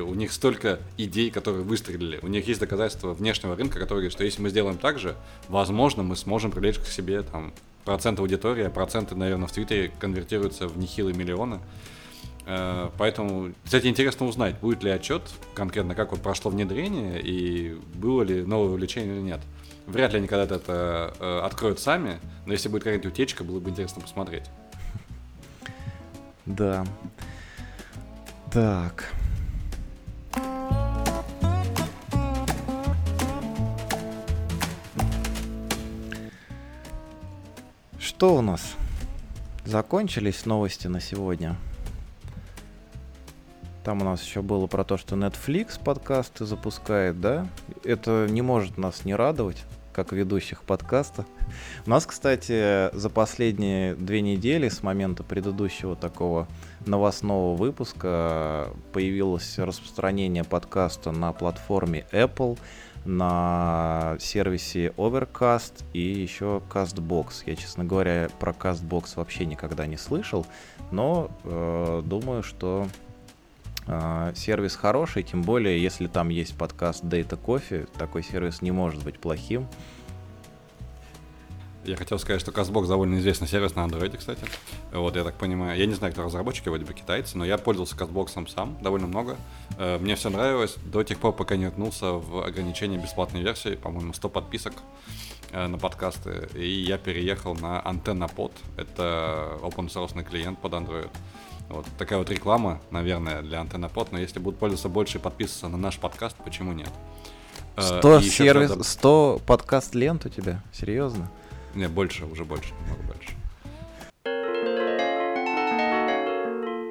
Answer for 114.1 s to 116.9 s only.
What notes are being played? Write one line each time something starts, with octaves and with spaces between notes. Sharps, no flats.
C4 A#4 C#5
F4 A4
A#4
A#3 C5
F4 A4 C#5
D#5
C#4 C#5 F5
F4 A4
C4 F#5
A5
D#4 A4 F#5
A#3 A5
D#5 F#5
D#4 F#4 A4
C#4 C#5 F5
F#4 A4 A#4
A#3
F4 A4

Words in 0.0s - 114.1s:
у них столько идей, которые выстрелили. У них есть доказательства внешнего рынка, которые говорят, что если мы сделаем так же, возможно, мы сможем привлечь к себе там процент аудитории, а проценты, наверное, в Твиттере конвертируются в нехилые миллионы. Э, поэтому, кстати, интересно узнать, будет ли отчет конкретно, как вот прошло внедрение и было ли новое увлечение или нет. Вряд ли они когда-то это э, откроют сами, но если будет какая-то утечка, было бы интересно посмотреть. Да. Так. Что у нас? Закончились новости на сегодня. Там у нас еще было про то, что Netflix подкасты запускает, да? Это не может нас не радовать, как ведущих подкаста. У нас, кстати, за последние две недели с момента предыдущего такого новостного выпуска появилось распространение подкаста на платформе Apple, на сервисе Overcast и еще CastBox. Я, честно говоря, про CastBox вообще никогда не слышал, но э, думаю, что сервис хороший, тем более, если там есть подкаст Data Coffee, такой сервис не может быть плохим. Я хотел сказать, что CastBox довольно известный сервис на Android, кстати. Вот, я так понимаю. Я не знаю, кто разработчики, вроде бы китайцы, но я пользовался CastBox сам довольно много. Э, мне все нравилось до тех пор, пока не уткнулся в ограничение бесплатной версии, по-моему, 100 подписок э, на подкасты. И я переехал на AntennaPod. Это open source клиент под Android. Вот такая вот реклама, наверное, для AntennaPod. Но если будут пользоваться больше и подписываться на наш подкаст, почему нет? 100 э, сервис, 100 подкаст лент у тебя? Серьезно? Не, больше, уже больше, много больше.